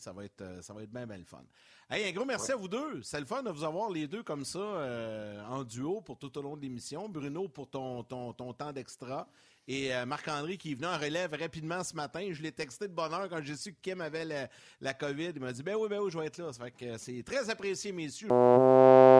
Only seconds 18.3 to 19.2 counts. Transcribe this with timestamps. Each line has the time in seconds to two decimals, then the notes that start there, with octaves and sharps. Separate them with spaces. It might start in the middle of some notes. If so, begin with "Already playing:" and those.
Already playing: B2
18.57 C3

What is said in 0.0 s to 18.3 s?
Ça va être, euh, ça va être bien, bien le fun. Hey, un gros merci à vous deux. C'est le fun de vous avoir les deux comme ça euh, en duo pour tout au long de l'émission. Bruno pour ton, ton, ton temps d'extra. Et Marc-André qui est venu en relève rapidement ce matin. Je l'ai texté de bonne heure quand j'ai su que Kim avait la, la COVID. Il m'a dit Ben oui, ben oui, je vais être là. Ça fait que c'est très apprécié, messieurs.